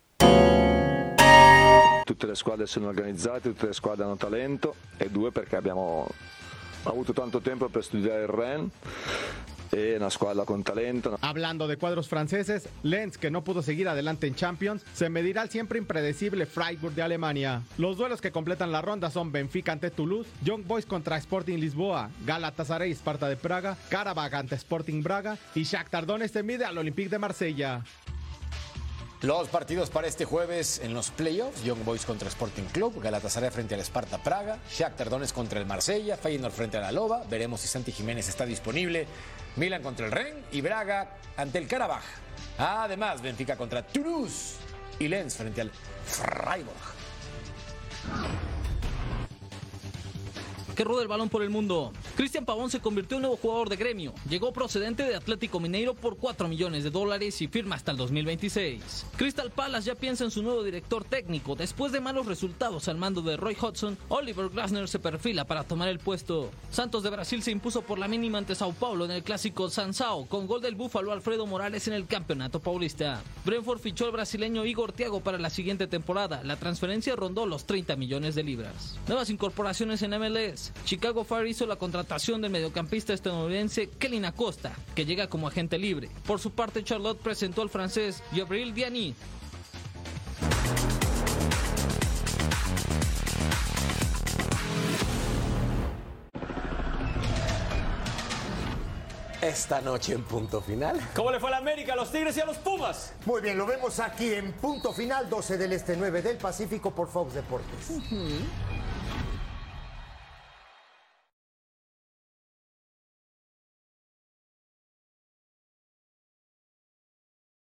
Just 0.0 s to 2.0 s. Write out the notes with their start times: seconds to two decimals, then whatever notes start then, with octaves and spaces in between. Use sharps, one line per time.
0.20 D2 C3 F3 B3 C#4
1.18 F#1 C#4 D#4 G4 A#5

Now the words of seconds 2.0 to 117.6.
tutte le squadre sono organizzate, tutte le squadre hanno talento e due perché abbiamo avuto tanto tempo per studiare il Rennes Hablando de cuadros franceses, Lens, que no pudo seguir adelante en Champions, se medirá al siempre impredecible Freiburg de Alemania. Los duelos que completan la ronda son Benfica ante Toulouse, Young Boys contra Sporting Lisboa, Galatasaray y Sparta de Praga, Karabakh ante Sporting Braga y Shakhtar Donetsk se mide al Olympique de Marsella. Los partidos para este jueves en los playoffs, Young Boys contra Sporting Club, Galatasaray frente al Sparta Praga, Shakhtar Donetsk contra el Marsella, Feyenoord frente a la Loba, veremos si Santi Jiménez está disponible, Milan contra el Ren y Braga ante el Karabaj. Además, Benfica contra Toulouse y Lens frente al Freiburg. que rueda el balón por el mundo. Cristian Pavón se convirtió en nuevo jugador de gremio. Llegó procedente de Atlético Mineiro por 4 millones de dólares y firma hasta el 2026. Crystal Palace ya piensa en su nuevo director técnico. Después de malos resultados al mando de Roy Hodgson, Oliver Glasner se perfila para tomar el puesto. Santos de Brasil se impuso por la mínima ante Sao Paulo en el clásico Sansao, con gol del búfalo Alfredo Morales en el campeonato paulista. Brentford fichó al brasileño Igor Thiago para la siguiente temporada. La transferencia rondó los 30 millones de libras. Nuevas incorporaciones en MLS. Chicago Fire hizo la contratación del mediocampista estadounidense Kelly Acosta, que llega como agente libre. Por su parte, Charlotte presentó al francés Gabriel Diani. Esta noche en punto final. ¿Cómo le fue a la América, a los Tigres y a los Pumas? Muy bien, lo vemos aquí en punto final, 12 del Este, 9 del Pacífico por Fox Deportes.